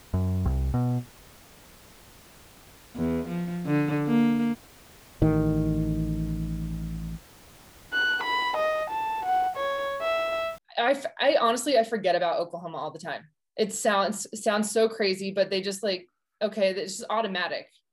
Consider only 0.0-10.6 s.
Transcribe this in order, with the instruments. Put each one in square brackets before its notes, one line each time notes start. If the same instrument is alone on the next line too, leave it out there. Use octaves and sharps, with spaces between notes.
[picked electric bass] F#2
C2
B2
[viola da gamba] E2
F3
D3
A#3
[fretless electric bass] A1 D#3
[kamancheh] F#6
B5
D#5
A5
F#5
C#5
E5